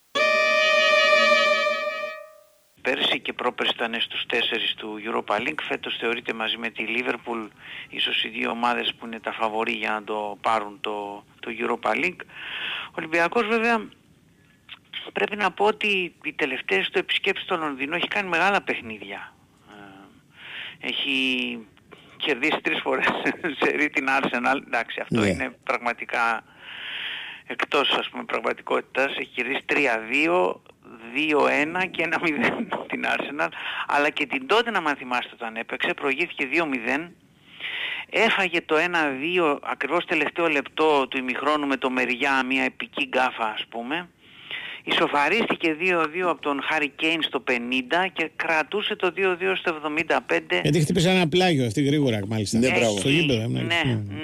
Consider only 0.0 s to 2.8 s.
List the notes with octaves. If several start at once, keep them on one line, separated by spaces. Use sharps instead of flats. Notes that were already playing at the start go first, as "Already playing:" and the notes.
D5 D#5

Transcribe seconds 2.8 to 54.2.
πέρσι και πρόπερσι ήταν στους τέσσερις του Europa League. Φέτος θεωρείται μαζί με τη Liverpool ίσως οι δύο ομάδες που είναι τα φαβορή για να το πάρουν το, το Europa League. Ο Ολυμπιακός βέβαια πρέπει να πω ότι οι τελευταίες του επισκέψεις στο Λονδίνο έχει κάνει μεγάλα παιχνίδια. Ε, έχει κερδίσει τρεις φορές σε ρί την Arsenal. Εντάξει, αυτό Ναι. είναι πραγματικά εκτός ας πούμε πραγματικότητας. Έχει κερδίσει 3-2, 2-1 και 1-0 την Arsenal. Αλλά και την τότε να αν θυμάστε όταν έπαιξε προηγήθηκε 2-0. Έφαγε το 1-2 ακριβώς τελευταίο λεπτό του ημιχρόνου με το Μεριά, μια επική γκάφα ας πούμε. Ισοφαρίστηκε 2-2 από τον Χάρι Κέιν στο 50 και κρατούσε το 2-2 στο 75. Γιατί χτύπησε ένα πλάγιο αυτή γρήγορα μάλιστα. Ναι, μπράβο. Στο γήπεδο. ε, Ναι, μάλιστα. ναι,